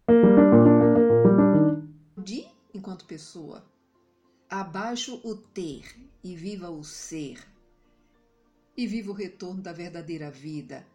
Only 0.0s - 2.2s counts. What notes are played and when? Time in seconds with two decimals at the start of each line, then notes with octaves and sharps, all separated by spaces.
0.08 A#3
0.23 G3
0.37 D4
0.52 A#2
0.66 D4
0.80 A#3
0.95 A#3
1.09 A#2
1.25 G3
1.38 D4
1.53 D#3